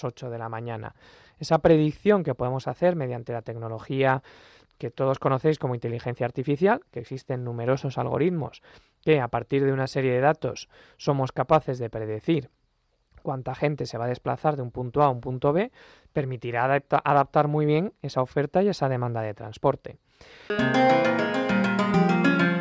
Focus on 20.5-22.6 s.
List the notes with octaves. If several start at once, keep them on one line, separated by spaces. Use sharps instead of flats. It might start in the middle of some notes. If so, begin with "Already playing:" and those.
Already playing: G#3
C3 A#3
C4
E3
A#2
G#3
C4
A#2 G3
A#2
G#3
F3 G4
A#3
C#4
F3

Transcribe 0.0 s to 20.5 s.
8 de la mañana. Esa predicción que podemos hacer mediante la tecnología que todos conocéis como inteligencia artificial, que existen numerosos algoritmos que a partir de una serie de datos somos capaces de predecir cuánta gente se va a desplazar de un punto A a un punto B, permitirá adaptar muy bien esa oferta y esa demanda de transporte.